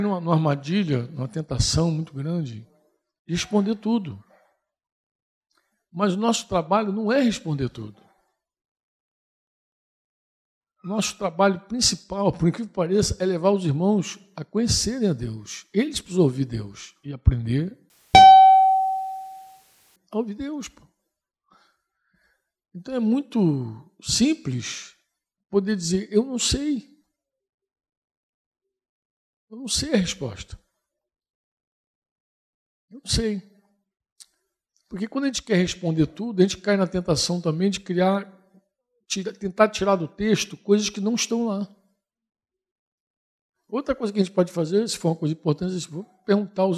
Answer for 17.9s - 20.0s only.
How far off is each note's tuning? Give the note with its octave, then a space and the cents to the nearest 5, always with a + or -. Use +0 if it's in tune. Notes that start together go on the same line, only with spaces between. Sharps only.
G5 -40